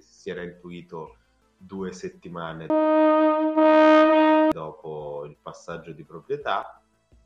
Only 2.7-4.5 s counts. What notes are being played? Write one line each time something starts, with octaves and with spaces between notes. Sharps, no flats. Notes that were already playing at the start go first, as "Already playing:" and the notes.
Already playing: D#4
D#4
D#4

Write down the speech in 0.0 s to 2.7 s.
si era intuito due settimane